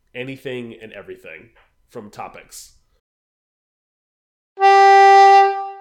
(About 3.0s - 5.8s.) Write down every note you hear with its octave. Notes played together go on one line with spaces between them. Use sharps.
G4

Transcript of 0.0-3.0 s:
anything and everything from topics.